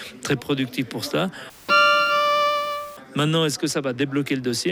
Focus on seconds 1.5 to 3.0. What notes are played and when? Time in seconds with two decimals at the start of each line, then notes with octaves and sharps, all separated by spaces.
1.68 D5 F6
2.09 D5